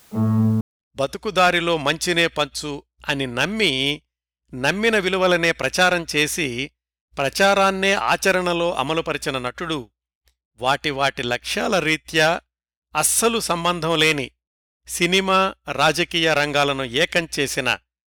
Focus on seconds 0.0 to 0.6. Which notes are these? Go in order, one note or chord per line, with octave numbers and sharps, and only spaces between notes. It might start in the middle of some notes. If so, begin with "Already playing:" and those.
A2